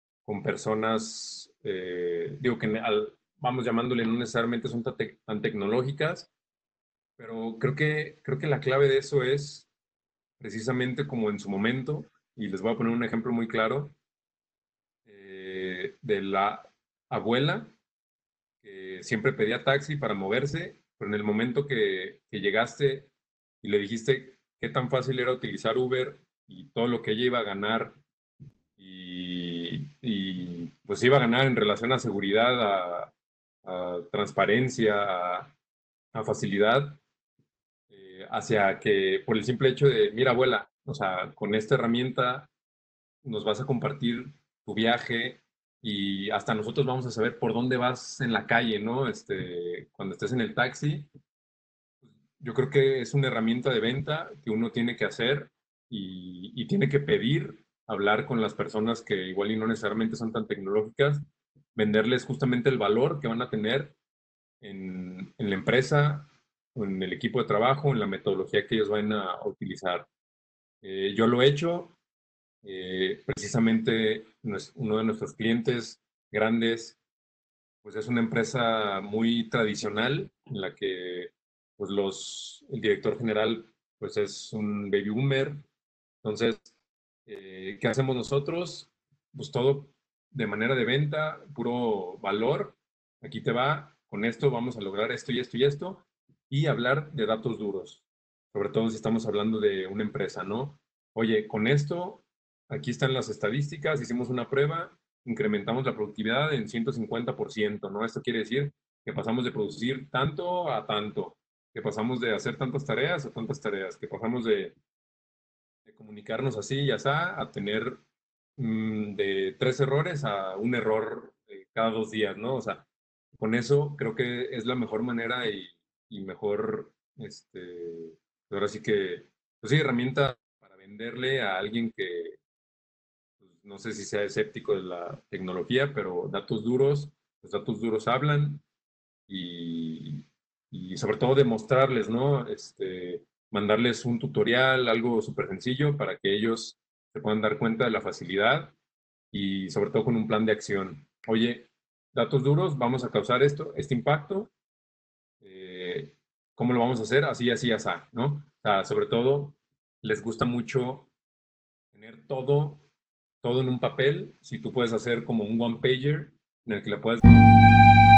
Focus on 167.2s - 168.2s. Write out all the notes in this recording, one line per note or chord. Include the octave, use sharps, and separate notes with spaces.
A1 G#2 F3 A#3 G5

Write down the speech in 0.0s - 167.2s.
con personas, eh, digo que vamos llamándole, no necesariamente son tan, tecnológicas, pero creo que, creo que la clave de eso es precisamente como en su momento, y les voy a poner un ejemplo muy claro, eh, de la abuela que siempre pedía taxi para moverse, pero en el momento que, llegaste y le dijiste qué tan fácil era utilizar Uber y todo lo que ella iba a ganar y, pues iba a ganar en relación a seguridad, a, transparencia, a, facilidad, hacia que por el simple hecho de, mira abuela, o sea, con esta herramienta nos vas a compartir tu viaje y hasta nosotros vamos a saber por dónde vas en la calle, ¿no? Este, cuando estés en el taxi, yo creo que es una herramienta de venta que uno tiene que hacer y, tiene que pedir, hablar con las personas que igual y no necesariamente son tan tecnológicas, venderles justamente el valor que van a tener en, la empresa, en el equipo de trabajo, en la metodología que ellos van a utilizar. Eh, yo lo he hecho, eh, precisamente uno de nuestros clientes grandes, pues es una empresa muy tradicional en la que pues los, el director general pues es un baby boomer. Entonces, eh, ¿qué hacemos nosotros? Pues todo de manera de venta, puro valor. Aquí te va, con esto vamos a lograr esto y esto y esto. Y hablar de datos duros, sobre todo si estamos hablando de una empresa, ¿no? Oye, con esto, aquí están las estadísticas, hicimos una prueba, incrementamos la productividad en 150%, ¿no? Esto quiere decir que pasamos de producir tanto a tanto, que pasamos de hacer tantas tareas a tantas tareas, que pasamos de, comunicarnos así y así a tener mm, de tres errores a un error eh, cada dos días, ¿no? O sea, con eso creo que es la mejor manera y, mejor, este, ahora sí que, pues sí, herramienta para venderle a alguien que, pues, no sé si sea escéptico de la tecnología, pero datos duros, los datos duros hablan y, sobre todo demostrarles, ¿no? Este, mandarles un tutorial, algo súper sencillo para que ellos se puedan dar cuenta de la facilidad y sobre todo con un plan de acción. Oye, datos duros, vamos a causar esto, este impacto. ¿Cómo lo vamos a hacer? Así, así, así, ¿no? O sea, sobre todo, les gusta mucho tener todo, todo en un papel. Si tú puedes hacer como un one pager en el que le puedes